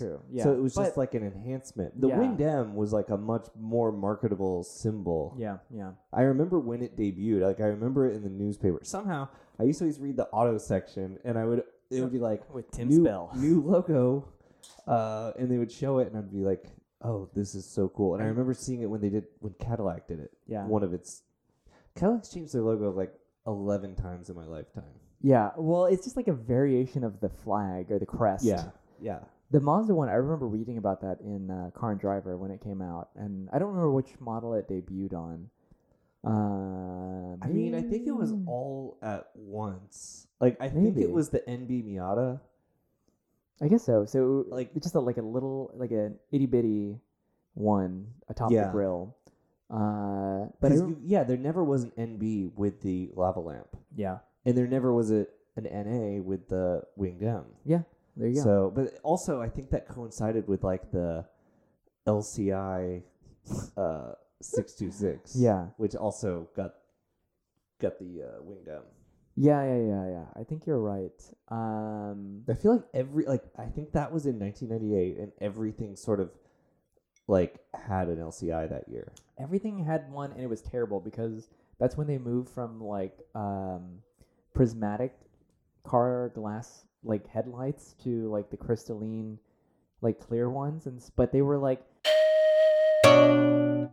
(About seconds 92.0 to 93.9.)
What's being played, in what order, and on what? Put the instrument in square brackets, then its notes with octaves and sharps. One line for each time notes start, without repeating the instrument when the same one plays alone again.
[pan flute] D#5
[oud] B2 D4 C#5